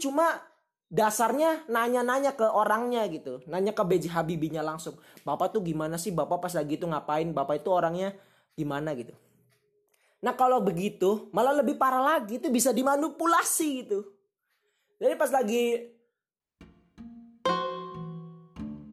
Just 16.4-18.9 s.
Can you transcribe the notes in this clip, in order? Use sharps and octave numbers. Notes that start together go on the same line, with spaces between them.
F4
A#3
F3 F#4 C5
E3
D2 D4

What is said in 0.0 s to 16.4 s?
cuma dasarnya nanya-nanya ke orangnya gitu. Nanya ke BJ Habibinya langsung. Bapak tuh gimana sih? Bapak pas lagi itu ngapain? Bapak itu orangnya gimana gitu. Nah kalau begitu malah lebih parah lagi itu bisa dimanipulasi gitu. Jadi pas lagi